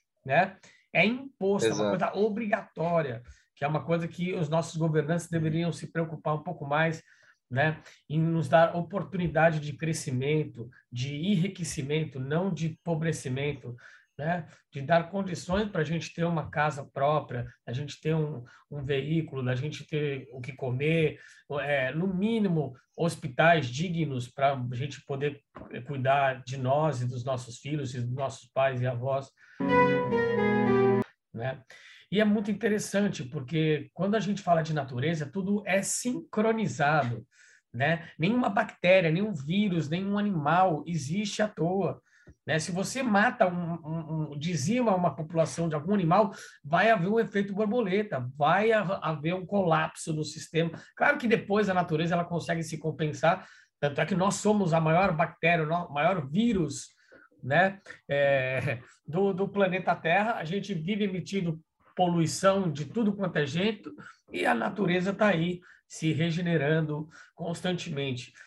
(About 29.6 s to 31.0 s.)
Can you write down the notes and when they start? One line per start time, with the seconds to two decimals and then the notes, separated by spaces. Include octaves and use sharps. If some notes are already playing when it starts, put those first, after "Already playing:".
Already playing: C#3 F#3 B3
29.69 B4
30.11 B2 G#3 B3 A#4
30.39 G#4
30.67 G4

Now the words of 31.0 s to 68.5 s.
né? E é muito interessante, porque quando a gente fala de natureza, tudo é sincronizado. Né? Nenhuma bactéria, nenhum vírus, nenhum animal existe à toa. Né? Se você mata, um, um, um, dizima uma população de algum animal, vai haver um efeito borboleta, vai haver um colapso no sistema. Claro que depois a natureza ela consegue se compensar, tanto é que nós somos a maior bactéria, o maior vírus né, é, do, do planeta Terra. A gente vive emitindo poluição de tudo quanto é jeito, e a natureza está aí se regenerando constantemente.